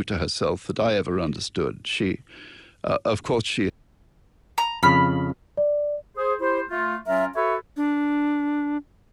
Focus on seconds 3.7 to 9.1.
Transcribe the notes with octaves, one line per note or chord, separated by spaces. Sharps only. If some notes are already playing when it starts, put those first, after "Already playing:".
A#5
F2 C#3 B5 F6
D5
G#4 C5
E4 G4 C5
A3 F4
F#3 C#4 F4 A#4 E5
F#4 A4 B4 C#5 E5
D4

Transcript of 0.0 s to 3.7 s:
to herself that I ever understood. She, uh, of course, she